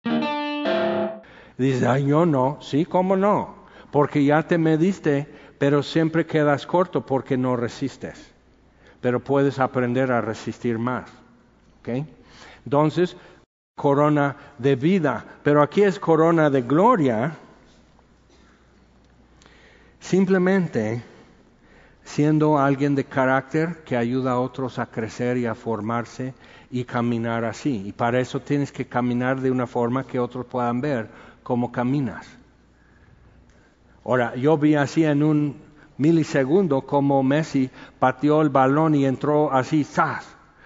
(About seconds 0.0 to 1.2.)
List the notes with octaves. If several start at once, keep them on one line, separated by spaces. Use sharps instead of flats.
A#3 D#4
D4
G#3 F4 C5 E5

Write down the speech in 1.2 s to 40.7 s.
Dice, ay, yo no, sí, cómo no, porque ya te mediste, pero siempre quedas corto porque no resistes. Pero puedes aprender a resistir más. ¿Okay? Entonces, corona de vida, pero aquí es corona de gloria Simplemente siendo alguien de carácter que ayuda a otros a crecer y a formarse y caminar así. Y para eso tienes que caminar de una forma que otros puedan ver cómo caminas. Ahora, yo vi así en un milisegundo como Messi pateó el balón y entró así, ¡zas!